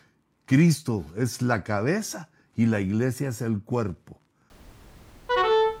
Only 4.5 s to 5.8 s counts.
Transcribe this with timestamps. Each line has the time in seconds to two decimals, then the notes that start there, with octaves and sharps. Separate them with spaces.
5.29 B4
5.36 F#4
5.43 A4